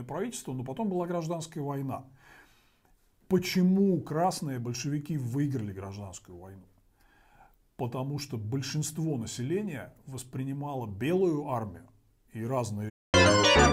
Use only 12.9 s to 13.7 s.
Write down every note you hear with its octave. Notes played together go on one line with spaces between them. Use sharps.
F#2 F4 C5 B5 F6
G#2 C6 F#6
B4 C#5 D5 A#5
D2 D3 B3 D6